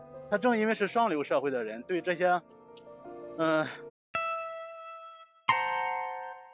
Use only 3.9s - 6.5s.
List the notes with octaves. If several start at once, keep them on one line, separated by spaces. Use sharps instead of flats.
E5
C5 F#5 A5 A#5 C6